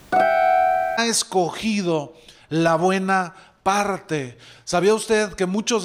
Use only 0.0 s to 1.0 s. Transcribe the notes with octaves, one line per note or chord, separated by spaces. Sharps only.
E5 F#5 G5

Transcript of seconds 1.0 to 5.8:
ha escogido la buena parte. ¿Sabía usted que muchos